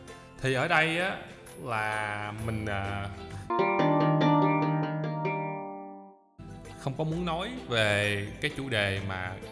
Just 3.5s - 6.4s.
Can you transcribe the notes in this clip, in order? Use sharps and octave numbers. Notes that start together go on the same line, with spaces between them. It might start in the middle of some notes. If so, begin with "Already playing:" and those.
Already playing: A#3 F4
G3
D#3 D4
D#3
A#3 D4
G3
D#3
D#3
A#3
G3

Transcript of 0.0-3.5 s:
thì ở đây á là mình à,